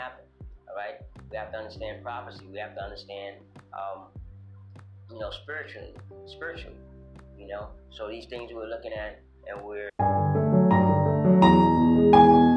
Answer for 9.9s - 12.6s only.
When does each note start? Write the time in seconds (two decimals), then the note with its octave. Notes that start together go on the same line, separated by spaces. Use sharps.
9.99 G2 G#5
10.17 D3
10.35 A3
10.52 F#3
10.71 G2 A#5
10.88 D3
11.06 A3
11.25 F#3
11.41 E2 A#5
11.60 B2
11.77 E2
11.96 G#3
12.13 E2 G#5
12.31 B2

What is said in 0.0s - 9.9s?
happen. All right, we have to understand prophecy. We have to understand, um, you know, spiritually, spiritually. You know, so these things we're looking at and we're